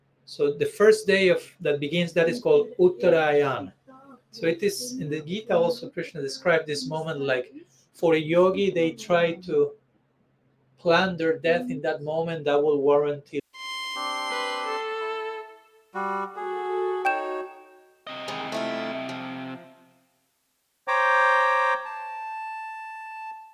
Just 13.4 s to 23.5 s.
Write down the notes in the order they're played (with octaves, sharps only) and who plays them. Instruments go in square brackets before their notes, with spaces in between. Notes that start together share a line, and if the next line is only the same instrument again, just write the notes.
[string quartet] C6
[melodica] C4 D4 G4
[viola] B4
A4
[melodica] E4
G3 F#4
[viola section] F#4 A4 [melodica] G#4
[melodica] D#4 C#5 [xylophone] G5 G6 E7
[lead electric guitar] C3 D#5
[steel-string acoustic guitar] D#3 E3 G#3
A3 E4 F4
F3
[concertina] C5 C#5 G5 A#5 D6
A5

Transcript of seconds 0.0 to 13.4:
So the first day of that begins that is called Uttarayana. So it is in the Gita also Krishna described this moment like for a yogi they try to plan their death in that moment that will warranty